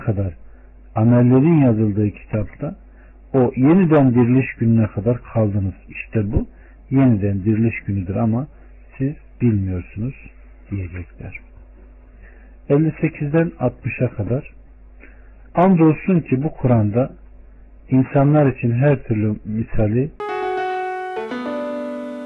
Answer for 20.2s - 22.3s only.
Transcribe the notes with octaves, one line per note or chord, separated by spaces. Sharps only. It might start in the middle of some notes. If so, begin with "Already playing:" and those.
Already playing: G#4
F#4
F#4
F#4
A3
B3
D4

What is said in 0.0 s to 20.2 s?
kadar amellerin yazıldığı kitapta o yeniden diriliş gününe kadar kaldınız. İşte bu yeniden diriliş günüdür ama siz bilmiyorsunuz diyecekler. 58'den 60'a kadar andolsun ki bu Kur'an'da insanlar için her türlü misali